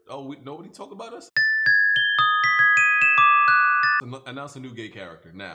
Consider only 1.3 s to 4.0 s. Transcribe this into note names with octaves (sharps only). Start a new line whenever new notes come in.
A6
G#6
G7
D#6
B6
G#6
D#7
E7
D6
F#6
A6